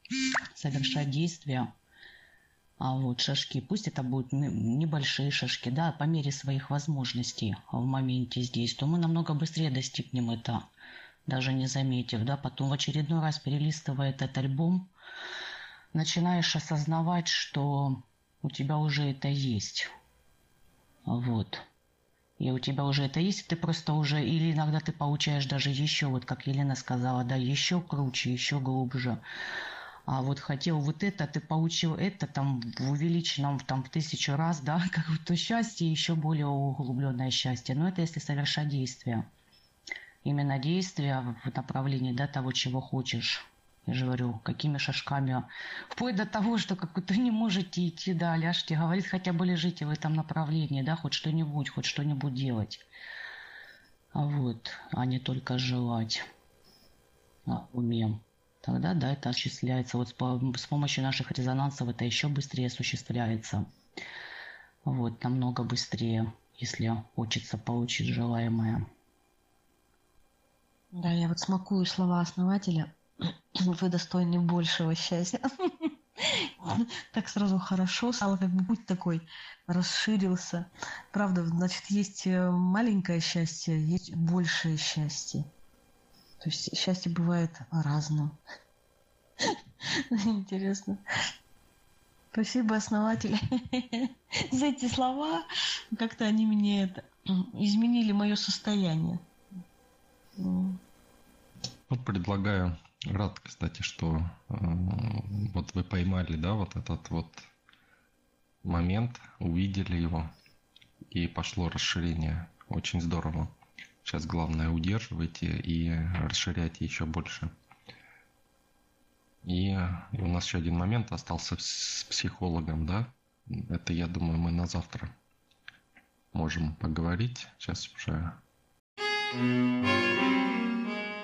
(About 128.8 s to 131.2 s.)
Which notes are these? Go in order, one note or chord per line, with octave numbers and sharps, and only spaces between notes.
G#4
B2 B3
G2 F4 C#5
F#3 G3 C4
A#3
G#3